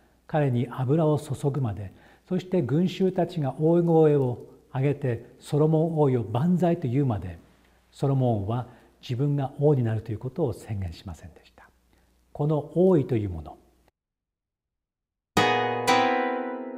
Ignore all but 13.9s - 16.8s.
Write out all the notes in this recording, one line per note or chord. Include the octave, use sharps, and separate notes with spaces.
A#2 B3 F#4 G#4 D#5
B3 C4 E4 A#4 B4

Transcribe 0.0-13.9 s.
彼に油を注ぐまでそして群衆たちが大声を上げてソロモン王よ万歳と言うまでソロモンは自分が王になるということを宣言しませんでした。この王位というもの